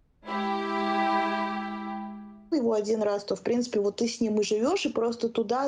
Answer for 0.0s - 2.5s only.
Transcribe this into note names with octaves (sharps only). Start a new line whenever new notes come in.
G#3 E4 G4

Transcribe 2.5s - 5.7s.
его один раз, то, в принципе, вот ты с ним и живешь, и просто туда,